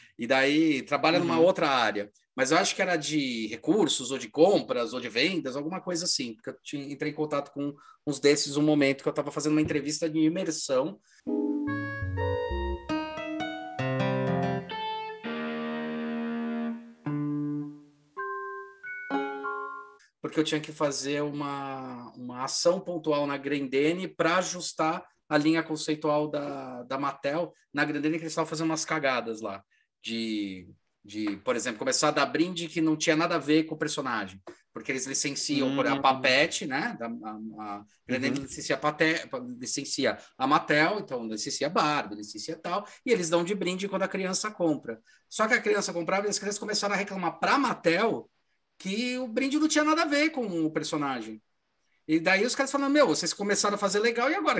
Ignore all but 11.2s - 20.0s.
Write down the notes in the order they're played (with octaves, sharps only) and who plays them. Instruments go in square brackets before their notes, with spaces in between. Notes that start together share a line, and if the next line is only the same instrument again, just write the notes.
[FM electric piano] B3 D#4 G#4 [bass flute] D4
[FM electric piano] A2 [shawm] C#5
[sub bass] F#2
[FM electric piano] A4 C#5 [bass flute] B4 [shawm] A#5
[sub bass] C2 [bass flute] F4
[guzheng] D#4
E5
F#5
C3
G3
F2
G3
[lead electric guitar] A4
A#3 D#4
[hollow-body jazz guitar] D3
[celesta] G4 C6 G6
F#6 C#7
[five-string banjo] C#4 G#4
[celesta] C6 C#6 F6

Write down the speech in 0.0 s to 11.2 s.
E daí trabalha uhum. numa outra área. Mas eu acho que era de recursos, ou de compras, ou de vendas, alguma coisa assim. Porque eu tinha, entrei em contato com uns desses um momento que eu estava fazendo uma entrevista de imersão